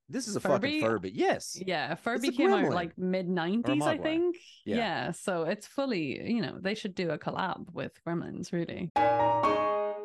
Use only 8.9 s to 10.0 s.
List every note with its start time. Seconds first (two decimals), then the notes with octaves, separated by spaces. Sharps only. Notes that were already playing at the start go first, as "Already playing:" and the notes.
8.96 A#2 G#5
9.19 A#5
9.43 G#3 D#4 C#6